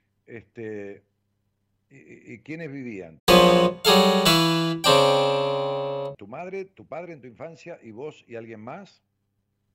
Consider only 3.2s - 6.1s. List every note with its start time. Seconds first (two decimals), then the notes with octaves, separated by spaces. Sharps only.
3.28 A#1 F3 F#3 B3 B4 G#5
3.85 F#3 G3 G#4 A4 F5
4.26 E3 B4 E5 F5 C#6
4.84 C#3 C4 D4 G5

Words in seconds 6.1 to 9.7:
¿Tu madre, tu padre en tu infancia y vos y alguien más?